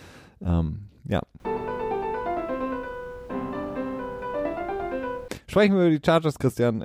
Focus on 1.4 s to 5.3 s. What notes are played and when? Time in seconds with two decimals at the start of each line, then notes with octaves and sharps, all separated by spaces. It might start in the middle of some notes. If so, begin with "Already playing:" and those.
1.45 E2 B2 G3 B3 A4 A5
1.56 A4 A5
1.68 B4 B5
1.79 A4 A5
1.91 G4 G5
2.02 A4 A5
2.14 B4 B5
2.25 F4 F5
2.37 E4 E5
2.48 C4 C5
2.60 C4 C5
2.72 B4
2.83 B4
3.29 E1 E2 C3 G3 B3 C4 C5
3.53 D4 D5
3.76 C4 C5
3.99 B4
4.22 B4
4.34 D4 D5
4.45 E4 E5
4.57 F4 F5
4.68 G4 G5
4.80 F4 F5
4.91 C4 C5
5.03 B4